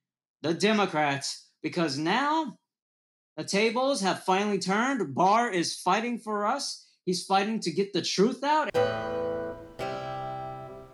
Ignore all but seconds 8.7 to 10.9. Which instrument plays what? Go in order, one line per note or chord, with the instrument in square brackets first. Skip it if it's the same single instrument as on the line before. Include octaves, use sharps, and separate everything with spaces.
[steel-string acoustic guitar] E2 A2 B4 G5
C3 G3 E4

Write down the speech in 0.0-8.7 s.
the Democrats, because now the tables have finally turned. Barr is fighting for us. He's fighting to get the truth out.